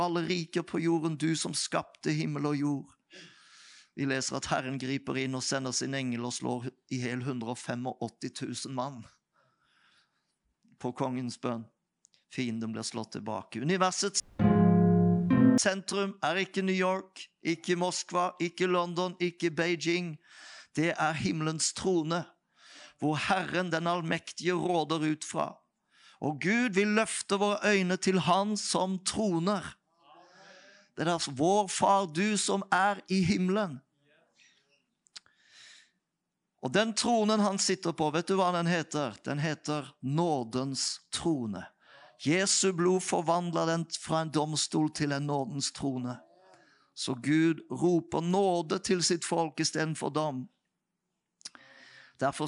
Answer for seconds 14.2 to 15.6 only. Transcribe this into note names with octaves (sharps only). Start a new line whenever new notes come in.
G#2 F3 G#3
B2 A3 C4